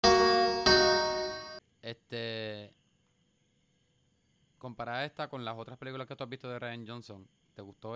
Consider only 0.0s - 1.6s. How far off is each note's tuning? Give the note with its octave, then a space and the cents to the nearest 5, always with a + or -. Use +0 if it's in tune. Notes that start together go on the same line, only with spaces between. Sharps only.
A#3 +0 F#4 +15
D#4 +0 F#4 +0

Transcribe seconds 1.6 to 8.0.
este... Comparada esta con las otras películas que tú has visto de Ryan Johnson, ¿te gustó